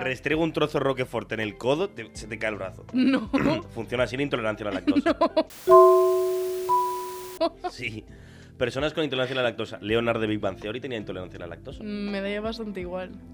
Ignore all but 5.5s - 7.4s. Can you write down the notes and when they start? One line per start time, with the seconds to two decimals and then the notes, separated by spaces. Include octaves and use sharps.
5.67 F#4 E5 C6
6.69 B5